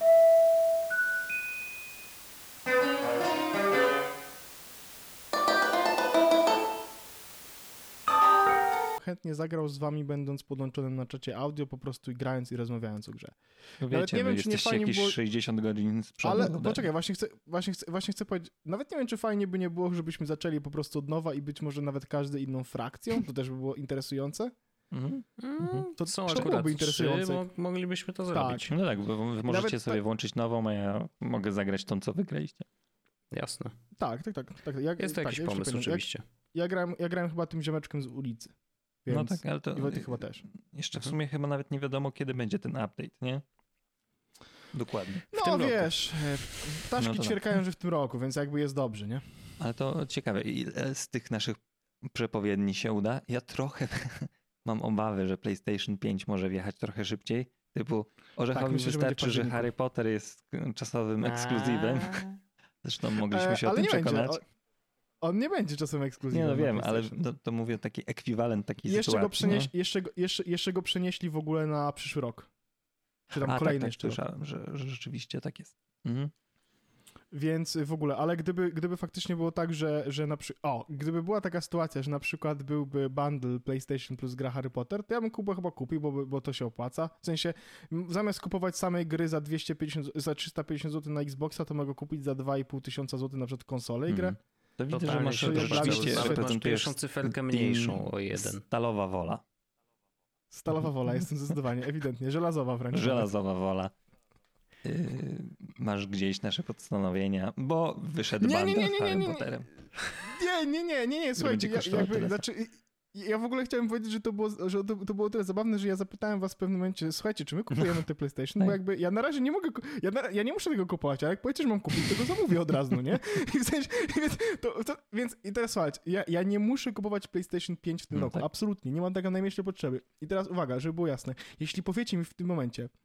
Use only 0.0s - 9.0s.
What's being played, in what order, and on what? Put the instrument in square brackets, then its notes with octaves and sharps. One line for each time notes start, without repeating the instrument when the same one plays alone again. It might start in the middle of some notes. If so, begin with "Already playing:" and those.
[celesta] E5
F#6
D#7
[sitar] B3
C#4
A#2
D#4 F4
G3
C#3 B3
[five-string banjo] D5
G4
B4
F4
A5
B4
E4
E4
A4
[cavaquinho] D5 A5 D6 [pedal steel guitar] D#6
[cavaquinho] G4 A#5 B5
[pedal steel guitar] A#4 F#5
[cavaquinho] A4 A#5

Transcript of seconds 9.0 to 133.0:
chętnie zagrał z wami, będąc podłączonym na czacie audio, po prostu i grając i rozmawiając o grze. No wiecie, nie wiem, czy nie fajnie jakieś było... 60 godzin z przodu. Ale poczekaj, właśnie chcę, właśnie, chcę, właśnie chcę powiedzieć, nawet nie wiem, czy fajnie by nie było, żebyśmy zaczęli po prostu od nowa i być może nawet każdy inną frakcją, to też by było interesujące. Mhm. To są akurat interesujące. Trzy, moglibyśmy to zrobić. Tak. No tak, bo wy możecie Nawet sobie tak... włączyć nową, a ja mogę zagrać tą, co wygraliście. Jasne. Tak, tak, tak. tak. Ja, Jest to tak, jakiś pomysł, oczywiście. Ja, ja, grałem, ja grałem chyba tym ziomeczkiem z ulicy. Więc no tak, ale to... I Wojtek chyba też. Jeszcze w sumie chyba nawet nie wiadomo, kiedy będzie ten update, nie? Dokładnie. no wiesz, roku. E, ptaszki no tak. ćwierkają, że w tym roku, więc jakby jest dobrze, nie? Ale to ciekawe, ile z tych naszych przepowiedni się uda? Ja trochę mam obawy, że PlayStation 5 może wjechać trochę szybciej. Typu Orzechowi tak, myślę, wystarczy, że, że, Harry Potter jest czasowym ekskluzywem. Zresztą mogliśmy się e, o tym przekonać. Będzie. On nie będzie czasem ekskluzywem. Nie, no wiem, ale to, to, mówię taki ekwiwalent takiej jeszcze sytuacji. Go przenieś, no? jeszcze, jeszcze, jeszcze go przenieśli w ogóle na przyszły rok. Czy tam A, kolejny tak, tak, jeszcze słyszałem, że, że rzeczywiście tak jest. Mhm. Więc w ogóle, ale gdyby, gdyby faktycznie było tak, że, że na przykład, o, gdyby była taka sytuacja, że na przykład byłby bundle PlayStation plus gra Harry Potter, to ja bym Kubę chyba kupił, bo, bo to się opłaca. W sensie, zamiast kupować samej gry za 250, za 350 zł na Xboxa, to mogę kupić za 2,5 tysiąca zł na przykład konsolę i grę. Mm. To widzę, że masz rzeczywiście reprezentujesz cyferkę mniejszą o jeden. Stalowa wola. Stalowa wola, jestem zdecydowanie, ewidentnie. Żelazowa wręcz. Żelazowa wola. Masz gdzieś nasze postanowienia, bo wyszedł nie, nie, nie, nie, z Harry Potterem. Nie, nie, nie, nie, nie, słuchajcie, ja, jakby, znaczy, ja w ogóle chciałem powiedzieć, że to było, że to, to było tyle zabawne, że ja zapytałem was w pewnym momencie, słuchajcie, czy my kupujemy te PlayStation? Bo tak. jakby ja na razie nie mogę, ja, na, ja nie muszę tego kupować, ale jak powiecie, że mam kupić, to go zamówię od razu, nie? I w sensie, więc, to, to, więc i teraz słuchajcie, ja, ja nie muszę kupować PlayStation 5 w tym no roku, tak. absolutnie, nie mam tego najmniejszej potrzeby. I teraz uwaga, żeby było jasne, jeśli powiecie mi w tym momencie,